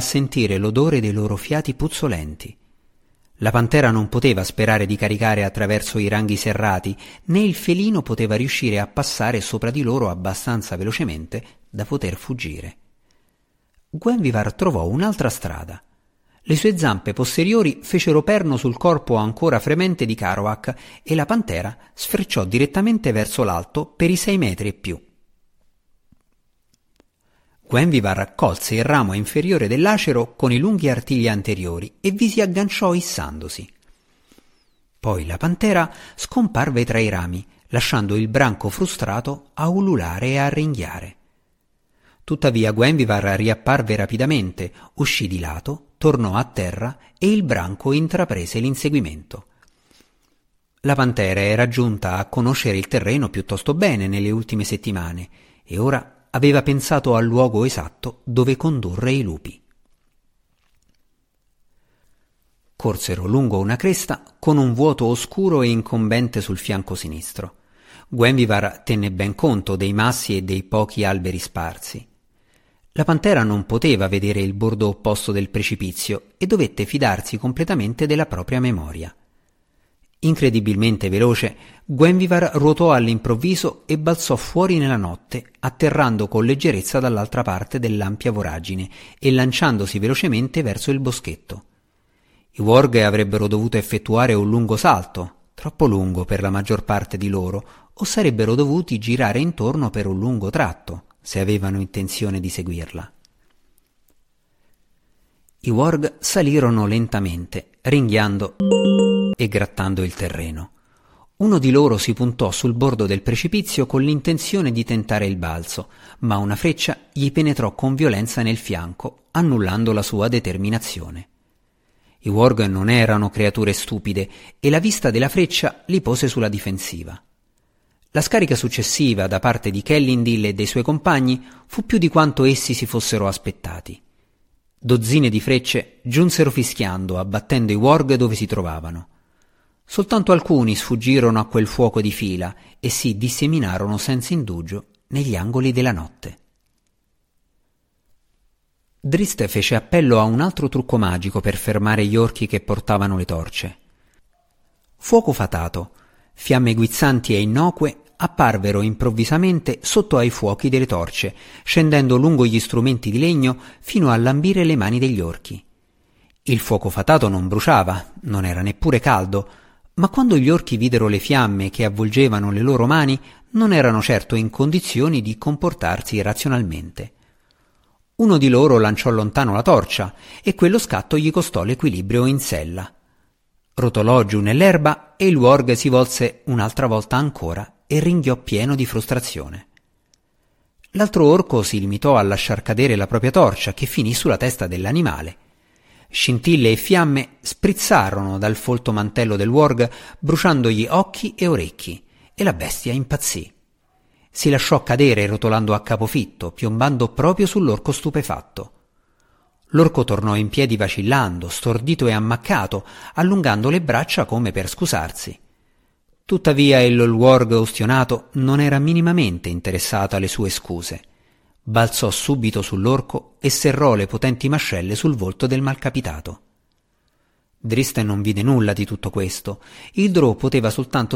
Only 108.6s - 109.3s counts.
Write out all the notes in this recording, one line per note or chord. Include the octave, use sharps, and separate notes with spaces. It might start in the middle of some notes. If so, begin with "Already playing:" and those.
Already playing: G3 C5
A#4
G3
A#4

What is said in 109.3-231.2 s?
e grattando il terreno. Uno di loro si puntò sul bordo del precipizio con l'intenzione di tentare il balzo, ma una freccia gli penetrò con violenza nel fianco, annullando la sua determinazione. I Worg non erano creature stupide e la vista della freccia li pose sulla difensiva. La scarica successiva da parte di Kellindil e dei suoi compagni fu più di quanto essi si fossero aspettati. Dozzine di frecce giunsero fischiando, abbattendo i Worg dove si trovavano. Soltanto alcuni sfuggirono a quel fuoco di fila e si disseminarono senza indugio negli angoli della notte. Driste fece appello a un altro trucco magico per fermare gli orchi che portavano le torce. Fuoco fatato, fiamme guizzanti e innocue apparvero improvvisamente sotto ai fuochi delle torce, scendendo lungo gli strumenti di legno fino a lambire le mani degli orchi. Il fuoco fatato non bruciava, non era neppure caldo, ma quando gli orchi videro le fiamme che avvolgevano le loro mani, non erano certo in condizioni di comportarsi razionalmente. Uno di loro lanciò lontano la torcia e quello scatto gli costò l'equilibrio in sella. Rotolò giù nell'erba e il Warg si volse un'altra volta ancora e ringhiò pieno di frustrazione. L'altro orco si limitò a lasciar cadere la propria torcia che finì sulla testa dell'animale Scintille e fiamme sprizzarono dal folto mantello del Worg, bruciandogli occhi e orecchi, e la bestia impazzì. Si lasciò cadere rotolando a capofitto, piombando proprio sull'orco stupefatto. L'orco tornò in piedi vacillando, stordito e ammaccato, allungando le braccia come per scusarsi. Tuttavia il Lolwarg ustionato non era minimamente interessato alle sue scuse. Balzò subito sull'orco e serrò le potenti mascelle sul volto del malcapitato. Dristen non vide nulla di tutto questo. Il Drò poteva soltanto